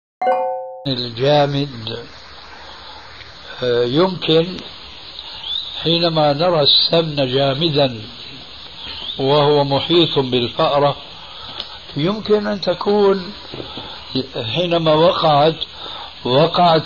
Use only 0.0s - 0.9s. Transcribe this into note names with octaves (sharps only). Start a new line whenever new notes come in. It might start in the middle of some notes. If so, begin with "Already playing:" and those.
F#5
C5
A5